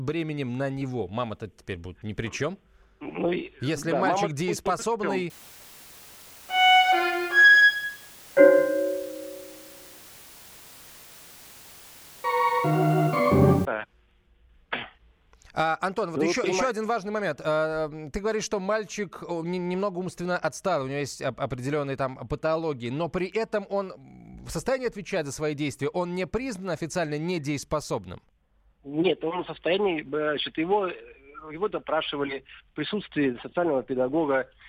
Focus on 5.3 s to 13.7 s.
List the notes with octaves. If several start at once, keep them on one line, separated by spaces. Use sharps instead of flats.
F#5
F4
G#6
D#4 F#4 C5 C#5
B4 A#5 C#6
D#3 F#4 F5
B3 D5 C6 C#6
F2 G#2 C#3 F#3 D4 G4